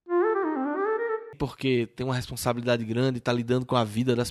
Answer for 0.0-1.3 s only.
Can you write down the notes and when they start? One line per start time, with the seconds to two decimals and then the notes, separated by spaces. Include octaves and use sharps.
0.08 F4
0.24 A4
0.35 G4
0.45 D#4
0.56 C4
0.66 D4
0.77 G4
0.87 A4
0.98 A#4
1.08 A4